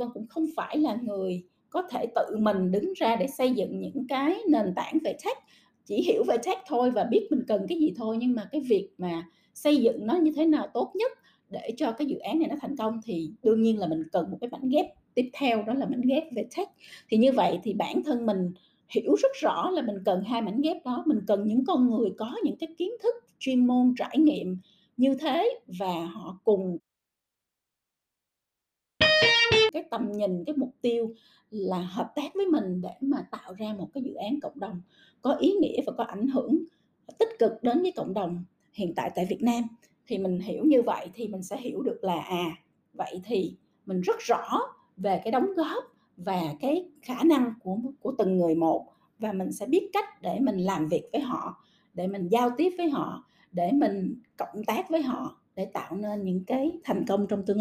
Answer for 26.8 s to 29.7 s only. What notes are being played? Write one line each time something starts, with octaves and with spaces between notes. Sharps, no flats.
D#5
A#4
A4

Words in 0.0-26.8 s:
Vân cũng không phải là người có thể tự mình đứng ra để xây dựng những cái nền tảng về tech chỉ hiểu về tech thôi và biết mình cần cái gì thôi, nhưng mà cái việc mà xây dựng nó như thế nào tốt nhất để cho cái dự án này nó thành công thì đương nhiên là mình cần một cái mảnh ghép tiếp theo, đó là mảnh ghép về tech. Thì như vậy thì bản thân mình hiểu rất rõ là mình cần hai mảnh ghép đó, mình cần những con người có những cái kiến thức, chuyên môn, trải nghiệm như thế và họ cùng